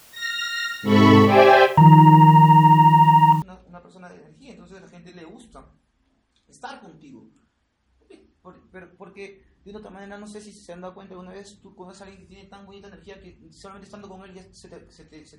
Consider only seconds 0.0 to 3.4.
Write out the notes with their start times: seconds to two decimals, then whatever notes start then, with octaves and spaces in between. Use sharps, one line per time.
0.11 F6 A#6
0.82 G#2 C3 A4 B5 C#6
1.24 G4 C5 D5 E5 G5 G#5
1.77 D#3 F3 A#5